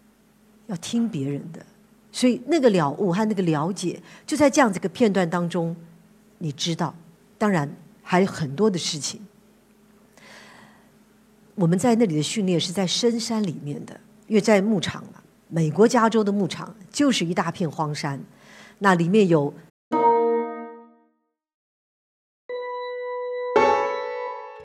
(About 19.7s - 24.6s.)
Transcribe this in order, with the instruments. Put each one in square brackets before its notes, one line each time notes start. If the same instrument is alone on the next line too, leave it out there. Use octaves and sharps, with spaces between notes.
[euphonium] A#3 [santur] D#4
[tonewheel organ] B4 B5
[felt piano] A4 C#5 G#5